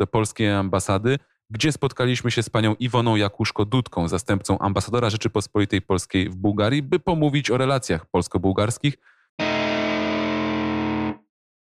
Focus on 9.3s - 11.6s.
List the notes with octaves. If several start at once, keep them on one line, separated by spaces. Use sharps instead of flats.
A3 D#4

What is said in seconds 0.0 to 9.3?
do polskiej ambasady, gdzie spotkaliśmy się z panią Iwoną Jakuszko-Dudką, zastępcą ambasadora Rzeczypospolitej Polskiej w Bułgarii, by pomówić o relacjach polsko-bułgarskich